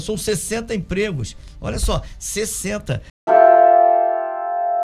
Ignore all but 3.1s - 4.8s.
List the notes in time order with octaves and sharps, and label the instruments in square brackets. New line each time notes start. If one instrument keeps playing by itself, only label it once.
[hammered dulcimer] F4 G4 A4 E5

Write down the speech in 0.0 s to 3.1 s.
São 60 empregos. Olha só, 60.